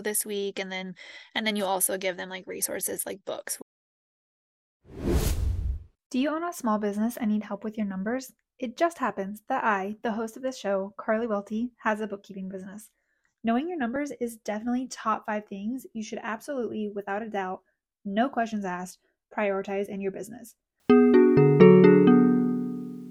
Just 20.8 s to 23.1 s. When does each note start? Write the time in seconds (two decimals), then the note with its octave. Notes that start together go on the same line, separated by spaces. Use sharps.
20.90 B3 G#4
21.14 D4 F#4
21.37 D3 G#4
21.60 F#3 F#4 A4
21.84 D4 G#4
22.07 B3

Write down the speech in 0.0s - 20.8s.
this week and then and then you also give them like resources like books. Do you own a small business and need help with your numbers? It just happens that I, the host of this show, Karley Welty, has a bookkeeping business. Knowing your numbers is definitely top five things you should absolutely, without a doubt, no questions asked, prioritize in your business.